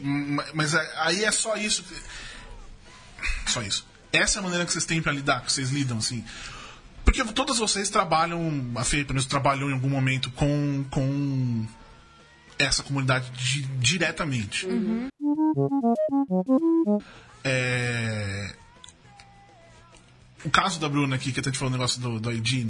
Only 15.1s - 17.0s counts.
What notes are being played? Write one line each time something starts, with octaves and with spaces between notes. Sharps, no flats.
D4
D#4
C#3
C#4
A#3
D#5
C#4
F#3
C4
E4
G#3